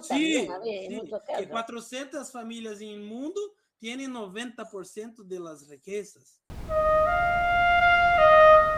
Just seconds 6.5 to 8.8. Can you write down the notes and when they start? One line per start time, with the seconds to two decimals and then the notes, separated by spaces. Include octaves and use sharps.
6.71 D#5
7.07 F5
7.81 F5
8.18 D#5